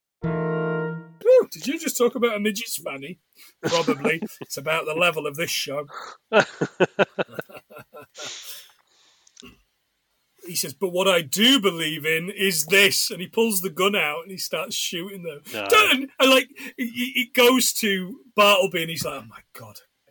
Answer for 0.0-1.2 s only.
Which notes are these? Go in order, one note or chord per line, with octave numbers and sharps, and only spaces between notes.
E3 A3 D#4 F4 A#4